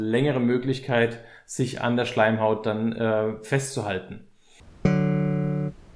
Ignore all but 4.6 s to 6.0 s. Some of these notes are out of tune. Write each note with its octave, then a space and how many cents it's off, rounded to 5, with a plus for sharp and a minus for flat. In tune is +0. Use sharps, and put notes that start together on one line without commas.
D3 +10 F#3 -5